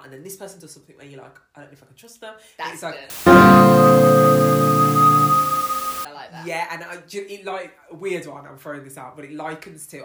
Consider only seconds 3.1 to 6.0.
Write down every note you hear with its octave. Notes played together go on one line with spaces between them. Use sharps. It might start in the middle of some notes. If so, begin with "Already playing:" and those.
A#2 D3 G3 C4 F4 D#6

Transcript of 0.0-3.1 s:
And then this person does something where you're like, I don't know if I can trust them. That's it's like, good.